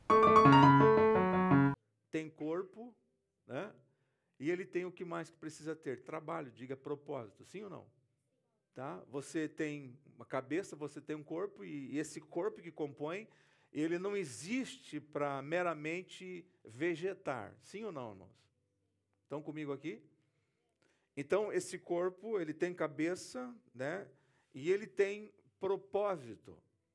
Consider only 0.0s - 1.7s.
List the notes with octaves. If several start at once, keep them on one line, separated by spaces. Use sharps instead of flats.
A3 C#6
A3 D6
C#6
C#3
A#5
C#3 B5
A3
A3
F#3
F#3
C#3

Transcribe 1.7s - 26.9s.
Tem corpo, né? E ele tem o que mais que precisa ter? Trabalho, diga propósito, sim ou não? Tá? Você tem uma cabeça, você tem um corpo, e esse corpo que compõe ele não existe para meramente vegetar. Sim ou não, irmãos? Estão comigo aqui? Então, esse corpo, ele tem cabeça, né? E ele tem propósito,